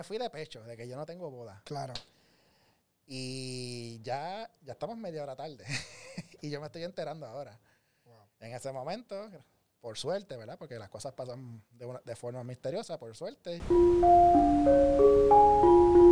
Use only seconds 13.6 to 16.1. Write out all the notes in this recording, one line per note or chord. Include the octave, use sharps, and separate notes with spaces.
F4
F5
D4
C#5
G#4
G#5
F4
F4